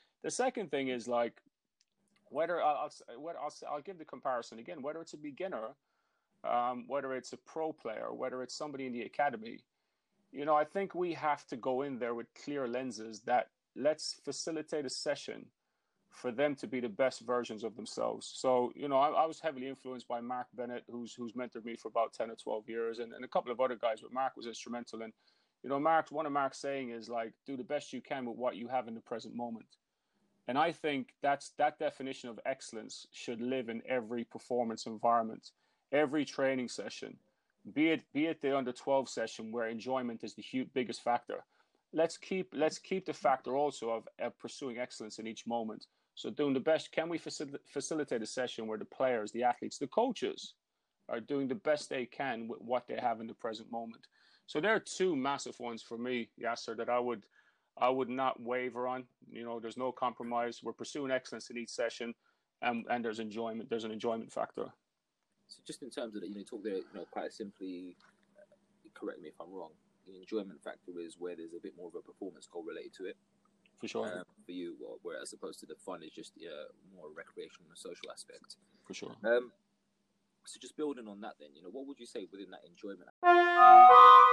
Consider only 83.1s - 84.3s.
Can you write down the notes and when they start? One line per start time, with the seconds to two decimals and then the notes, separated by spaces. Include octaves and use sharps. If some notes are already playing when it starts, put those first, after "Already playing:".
83.25 F4
83.57 F#5 D#6
83.89 B4 C6 D6 D#6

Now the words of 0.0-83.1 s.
The second thing is like whether I'll, I'll, I'll, I'll give the comparison again. Whether it's a beginner, um, whether it's a pro player, whether it's somebody in the academy, you know, I think we have to go in there with clear lenses that let's facilitate a session for them to be the best versions of themselves. So, you know, I, I, was heavily influenced by Mark Bennett, who's who's mentored me for about 10 or 12 years, and, and a couple of other guys, but Mark was instrumental. And, you know, Mark, one of Mark's saying is like, do the best you can with what you have in the present moment. And I think that's that definition of excellence should live in every performance environment, every training session, be it be it the under 12 session where enjoyment is the huge, biggest factor. Let's keep let's keep the factor also of, of pursuing excellence in each moment so doing the best, can we facil- facilitate a session where the players, the athletes, the coaches are doing the best they can with what they have in the present moment? So there are two massive ones for me, Yasser, that I would I would not waver on. You know, there's no compromise. We're pursuing excellence in each session, and and there's enjoyment. There's an enjoyment factor. So just in terms of that, you know, talk there, you know, quite simply. Uh, correct me if I'm wrong. The enjoyment factor is where there's a bit more of a performance goal related to it For sure. Um, for you, where as opposed to the fun is just uh, more recreational and social aspect. For sure. Um, so just building on that, then you know, what would you say within that enjoyment